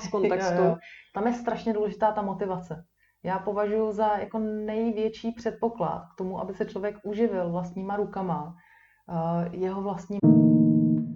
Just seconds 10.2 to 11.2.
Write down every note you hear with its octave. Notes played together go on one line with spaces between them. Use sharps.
A#2 D3 E3 A3 A#3 D#4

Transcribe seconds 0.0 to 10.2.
z kontextu. jo, jo. Tam je strašně důležitá ta motivace. Já považuji za jako největší předpoklad k tomu, aby se člověk uživil vlastníma rukama, uh, jeho vlastní